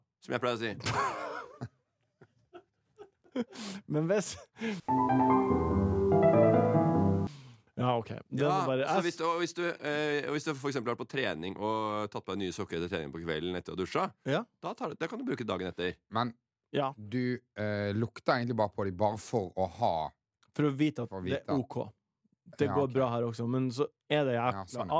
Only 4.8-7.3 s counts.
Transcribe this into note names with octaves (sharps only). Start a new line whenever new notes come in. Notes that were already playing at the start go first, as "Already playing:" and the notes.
C3 A5
B5
C3 G5
A5
G3 C6
E2
G2
G3
E3 F5
E5
A2 D5
E5
B3 F5
E3
G2